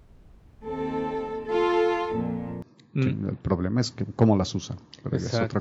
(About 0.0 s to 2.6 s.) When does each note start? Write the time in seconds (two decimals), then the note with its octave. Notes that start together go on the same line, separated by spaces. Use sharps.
0.64 D#2 C4 A4
1.47 F4 A4
2.12 F2 A#2